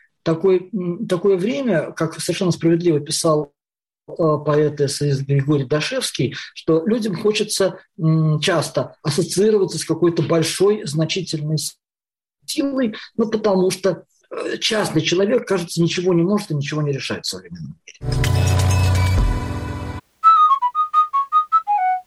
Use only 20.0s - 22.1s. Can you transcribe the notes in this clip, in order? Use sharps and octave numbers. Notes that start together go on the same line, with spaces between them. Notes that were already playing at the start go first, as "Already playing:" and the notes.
E6
D#6
C#6
B5
D#6
D#6
C#6
D#6
E6
G#5
F#5